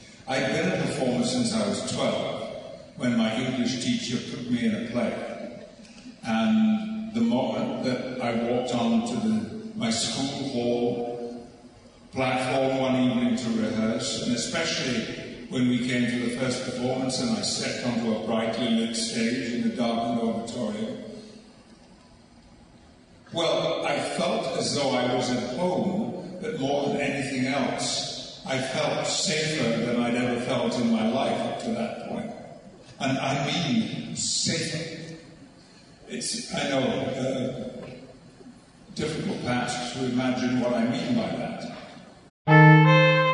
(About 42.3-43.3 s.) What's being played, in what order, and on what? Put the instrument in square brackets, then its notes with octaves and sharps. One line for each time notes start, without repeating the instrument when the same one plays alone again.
[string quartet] D#3 [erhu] A4
[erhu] C5